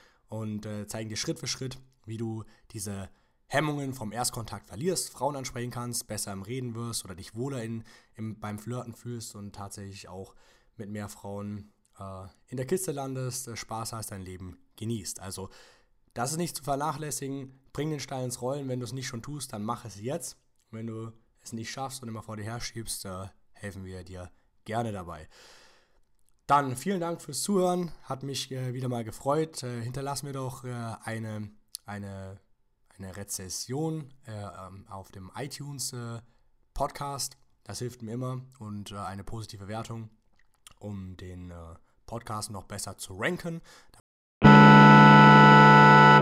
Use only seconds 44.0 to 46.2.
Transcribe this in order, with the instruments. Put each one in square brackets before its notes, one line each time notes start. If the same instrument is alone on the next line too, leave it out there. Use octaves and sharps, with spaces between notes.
[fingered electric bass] D3 G#3 [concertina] A4 F#5 B5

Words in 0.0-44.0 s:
und äh, zeigen dir Schritt für Schritt, wie du diese Hemmungen vom Erstkontakt verlierst, Frauen ansprechen kannst, besser im Reden wirst oder dich wohler in, im, beim Flirten fühlst und tatsächlich auch mit mehr Frauen äh, in der Kiste landest, äh, Spaß hast, dein Leben genießt. Also das ist nicht zu vernachlässigen. Bring den Stein ins Rollen. Wenn du es nicht schon tust, dann mach es jetzt. wenn du es nicht schaffst und immer vor dir her schiebst, äh, helfen wir dir gerne dabei. Dann vielen Dank fürs Zuhören, hat mich äh, wieder mal gefreut. Äh, hinterlass mir doch äh, eine, eine, eine Rezession äh, ähm, auf dem iTunes äh, Podcast. Das hilft mir immer und äh, eine positive Wertung, um den Podcast noch besser zu ranken. Da